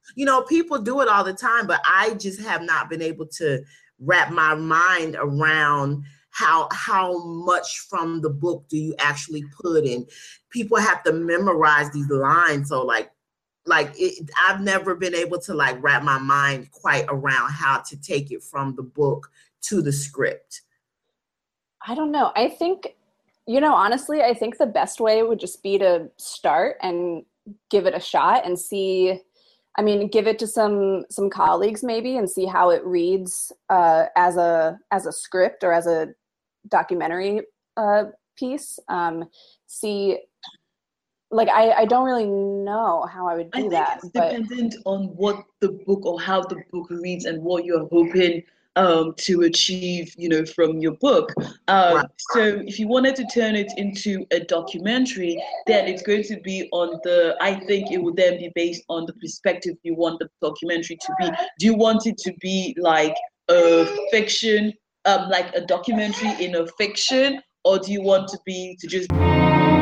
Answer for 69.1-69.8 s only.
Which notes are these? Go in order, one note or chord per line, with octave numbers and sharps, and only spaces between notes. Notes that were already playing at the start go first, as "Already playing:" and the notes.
Already playing: F2 D3 F3
D#4